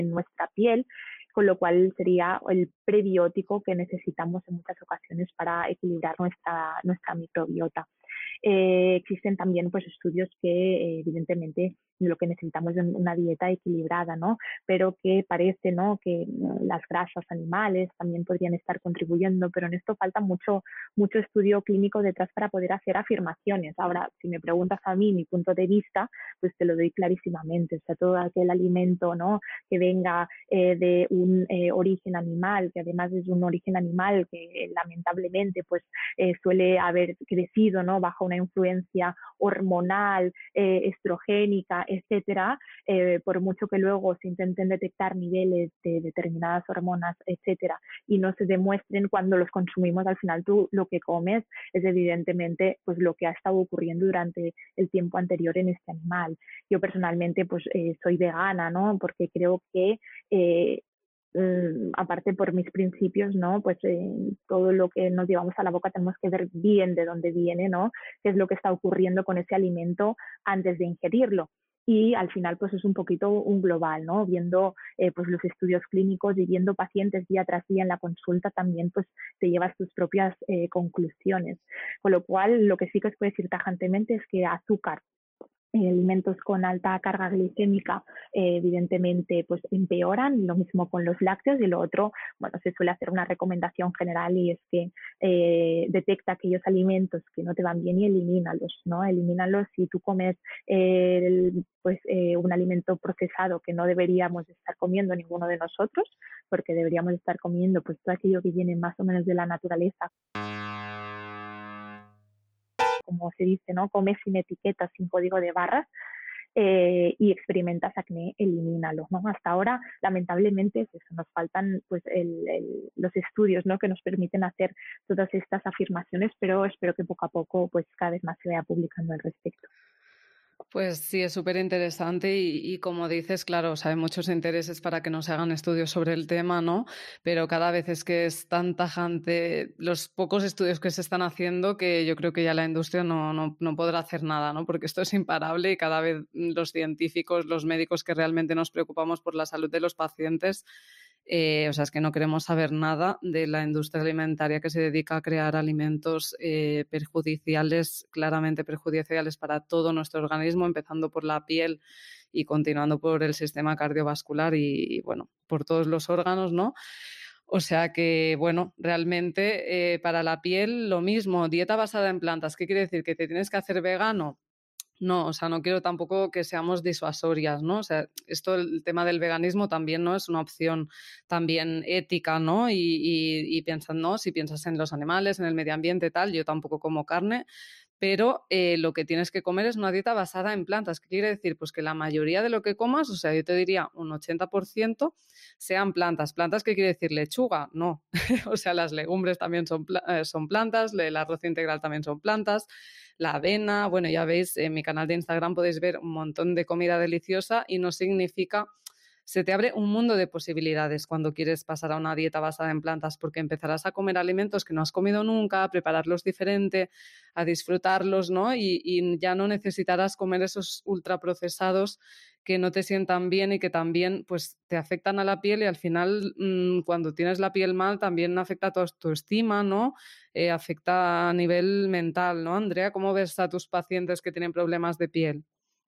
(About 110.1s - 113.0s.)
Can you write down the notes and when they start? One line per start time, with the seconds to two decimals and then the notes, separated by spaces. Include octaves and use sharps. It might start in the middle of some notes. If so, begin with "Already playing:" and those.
110.35 G#2
112.79 A#4 B4 G5 A5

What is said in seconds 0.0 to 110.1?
en nuestra piel, con lo cual sería el prebiótico que necesitamos en muchas ocasiones para equilibrar nuestra, nuestra microbiota. Eh, existen también pues estudios que eh, evidentemente lo que necesitamos es una dieta equilibrada, ¿no? Pero que parece, ¿no? Que las grasas animales también podrían estar contribuyendo, pero en esto falta mucho, mucho estudio clínico detrás para poder hacer afirmaciones. Ahora, si me preguntas a mí mi punto de vista, pues te lo doy clarísimamente. O sea, todo aquel alimento, ¿no? Que venga eh, de un eh, origen animal, que además es un origen animal que lamentablemente, pues eh, suele haber crecido, ¿no? Bajo una influencia hormonal, estrogénica, etcétera, eh, por mucho que luego se intenten detectar niveles de determinadas hormonas, etcétera, y no se demuestren cuando los consumimos, al final tú lo que comes es evidentemente pues lo que ha estado ocurriendo durante el tiempo anterior en este animal. Yo personalmente pues eh, soy vegana, ¿no? Porque creo que eh, mm, aparte por mis principios, ¿no? Pues todo lo que nos llevamos a la boca tenemos que ver bien de dónde viene, ¿no? Qué es lo que está ocurriendo con ese alimento antes de ingerirlo y al final pues es un poquito un global, ¿no? Viendo eh, pues los estudios clínicos y viendo pacientes día tras día en la consulta también pues te llevas tus propias eh, conclusiones. Con lo cual lo que sí que os puedo decir tajantemente es que azúcar alimentos con alta carga glicémica eh, evidentemente pues empeoran, lo mismo con los lácteos y lo otro, bueno, se suele hacer una recomendación general y es que eh, detecta aquellos alimentos que no te van bien y elimínalos, ¿no? Elimínalos si tú comes pues un alimento procesado que no deberíamos estar comiendo ninguno de nosotros, porque deberíamos estar comiendo pues todo aquello que viene más o menos de la naturaleza,